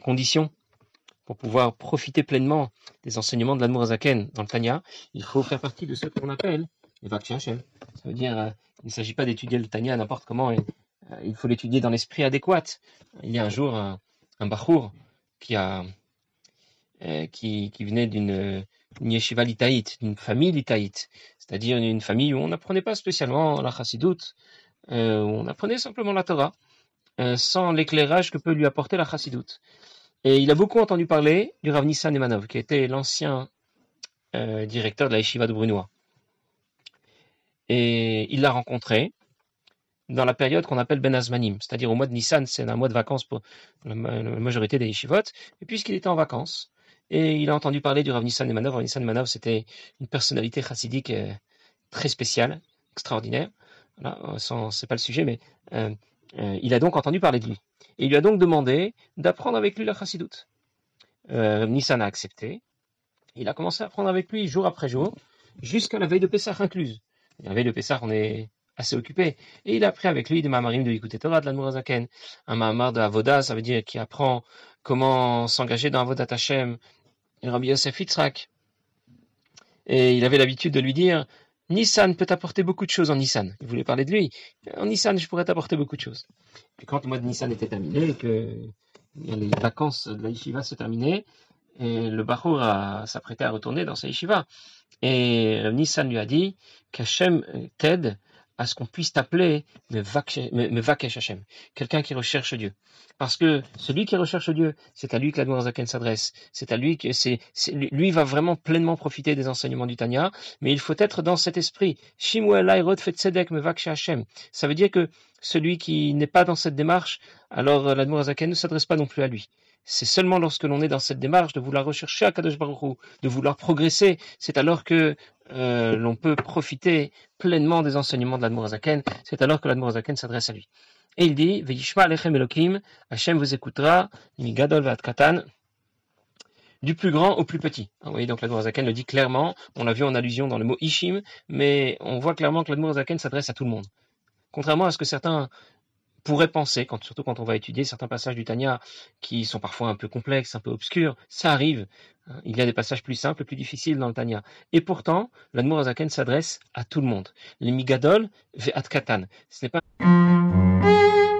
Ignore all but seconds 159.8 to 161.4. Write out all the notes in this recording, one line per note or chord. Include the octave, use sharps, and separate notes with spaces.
F3
F#2
G#4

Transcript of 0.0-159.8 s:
condition pour pouvoir profiter pleinement des enseignements de l'Admour Zaken dans le Tanya, il faut faire partie de ceux qu'on appelle les Vak Hashem. Ça veut dire, euh, il ne s'agit pas d'étudier le Tanya n'importe comment, et, il faut l'étudier dans l'esprit adéquat. Il y a un jour un, un qui a euh, qui, venait d'une yeshiva litaïte, d'une famille litaïte, c'est-à-dire une, famille où on n'apprenait pas spécialement la chassidoute, euh, on apprenait simplement la Torah, euh, sans l'éclairage que peut lui apporter la chassidoute. Et il a beaucoup entendu parler du Rav Nissan Emanov, qui était l'ancien euh, directeur de la yeshiva de Brunois. Et il l'a rencontré dans la période qu'on appelle Ben Azmanim, c'est-à-dire au mois de Nissan, c'est un mois de vacances pour la majorité des yeshivot, et puisqu'il était en vacances, et il a entendu parler du Rav Nissan Emanov. Rav Nissan Emanov, c'était une personnalité chassidique euh, très spéciale, extraordinaire. Voilà, c'est pas le sujet, mais euh, euh, il a donc entendu parler de lui. Et il lui a donc demandé d'apprendre avec lui la chassidoute. Euh, Nissan a accepté. Il a commencé à apprendre avec lui jour après jour, jusqu'à la veille de Pessah incluse. la veille de Pessah, on est assez occupé. Et il a appris avec lui des mamarim de l'écoute Torah, de l'Admorazaken. Un mamar de Avoda, ça veut dire qui apprend comment s'engager dans Avodat Hashem. Et Rabbi Yosef Yitzhak. Et il avait l'habitude de lui dire, Nissan peut t'apporter beaucoup de choses en Nissan. Il voulait parler de lui. En Nissan, je pourrais t'apporter beaucoup de choses. Puis quand le mois de Nissan était terminé, que les vacances de la yeshiva se terminaient, et le Bachour s'apprêtait à retourner dans sa yeshiva. Et Nissan lui a dit qu'Hachem t'aide à ce qu'on puisse t'appeler Mevakesh Hashem, quelqu'un qui recherche Dieu. Parce que celui qui recherche Dieu, c'est à lui que la Zaken s'adresse. C'est à lui que c'est, lui va vraiment pleinement profiter des enseignements du Tanya, mais il faut être dans cet esprit. Ça veut dire que celui qui n'est pas dans cette démarche, alors la Zaken ne s'adresse pas non plus à lui. C'est seulement lorsque l'on est dans cette démarche de vouloir rechercher à Kadosh Baruch de vouloir progresser, c'est alors que euh, l'on peut profiter pleinement des enseignements de l'Admorazaken, c'est alors que l'Admorazaken s'adresse à lui. Et il dit, Veishma Alechem Elohim, Hachem vous écoutera, Gadol Katan, du plus grand au plus petit. Vous voyez, donc l'Admorazaken le dit clairement, on l'a vu en allusion dans le mot Ishim, mais on voit clairement que l'Admorazaken s'adresse à tout le monde. Contrairement à ce que certains pourrait penser, surtout quand on va étudier certains passages du Tanya qui sont parfois un peu complexes, un peu obscurs, ça arrive. Hein. Il y a des passages plus simples, plus difficiles dans le Tanya. Et pourtant, l'Admour Azaken s'adresse à tout le monde. Les Migadol ve'at katan. Ce n'est pas